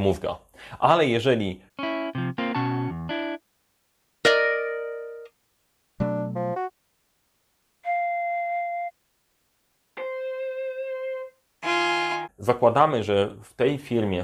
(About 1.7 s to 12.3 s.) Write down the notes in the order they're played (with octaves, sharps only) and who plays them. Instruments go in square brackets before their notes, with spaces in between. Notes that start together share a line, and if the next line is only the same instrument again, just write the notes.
[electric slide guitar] C#4 E4
C3 F3
A#3 C4 F4
B2 C#4 F#4 A5
E2
D4 E4
[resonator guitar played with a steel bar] A#4 D5 D#5
[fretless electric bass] B2 F#3 A3 [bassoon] D4
[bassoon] F3
F#4
[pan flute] F5
[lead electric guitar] C5
[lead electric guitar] D#3 [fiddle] F4 G#5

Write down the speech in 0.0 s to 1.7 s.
mózga. Ale jeżeli